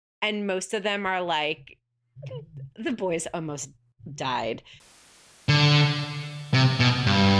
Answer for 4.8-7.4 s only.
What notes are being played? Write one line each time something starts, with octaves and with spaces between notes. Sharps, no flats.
D3
C3
B2
G2